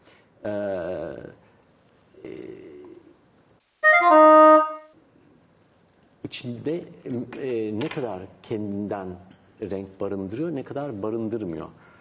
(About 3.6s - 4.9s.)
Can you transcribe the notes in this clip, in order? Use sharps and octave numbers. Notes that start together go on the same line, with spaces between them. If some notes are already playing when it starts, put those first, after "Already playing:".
D#5
F5
F4
D#4